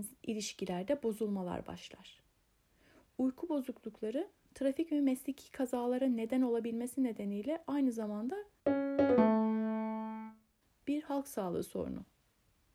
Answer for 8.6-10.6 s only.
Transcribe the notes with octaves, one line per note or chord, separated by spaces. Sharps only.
C#4
C#4
B3
A3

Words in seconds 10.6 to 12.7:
bir halk sağlığı sorunu.